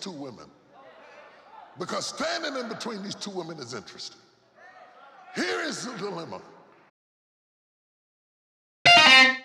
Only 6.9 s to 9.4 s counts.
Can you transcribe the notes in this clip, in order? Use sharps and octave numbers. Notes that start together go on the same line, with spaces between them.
F5
D#4
C4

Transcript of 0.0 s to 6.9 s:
two women because standing in between these two women is interesting. Here is the dilemma.